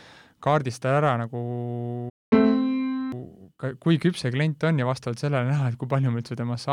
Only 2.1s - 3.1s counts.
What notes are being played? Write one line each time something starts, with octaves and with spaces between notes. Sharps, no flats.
A3 C4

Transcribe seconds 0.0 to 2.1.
kaardistada ära nagu